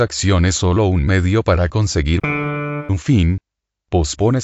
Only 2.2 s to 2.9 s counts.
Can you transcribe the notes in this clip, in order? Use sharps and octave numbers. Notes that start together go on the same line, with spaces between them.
D3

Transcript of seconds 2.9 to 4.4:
un fin? Pospones